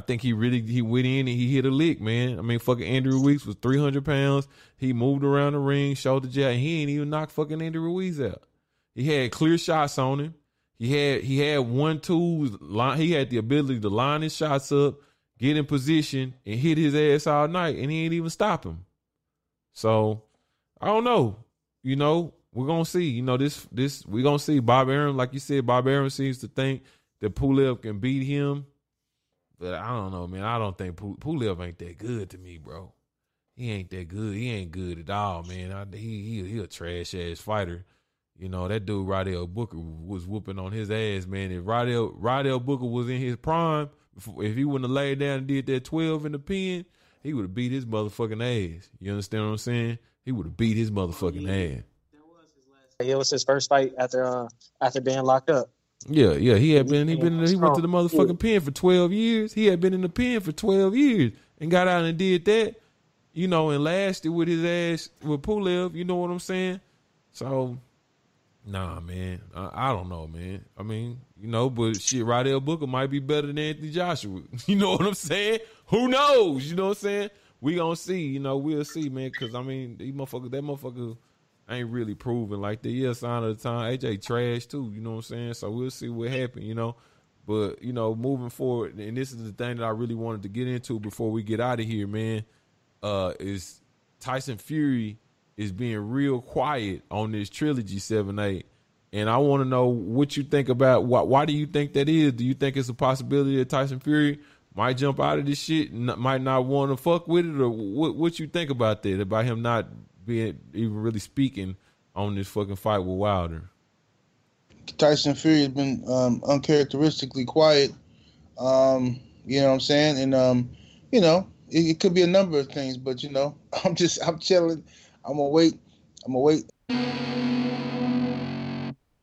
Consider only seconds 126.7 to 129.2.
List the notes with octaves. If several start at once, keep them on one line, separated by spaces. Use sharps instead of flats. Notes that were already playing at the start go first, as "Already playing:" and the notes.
C#3 A#3 B3